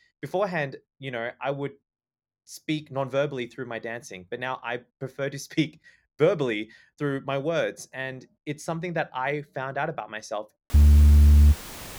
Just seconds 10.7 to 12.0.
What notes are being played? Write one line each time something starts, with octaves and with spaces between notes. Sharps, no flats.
D2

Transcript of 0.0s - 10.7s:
Beforehand, you know, I would speak non-verbally through my dancing, but now I prefer to speak verbally through my words. And it's something that I found out about myself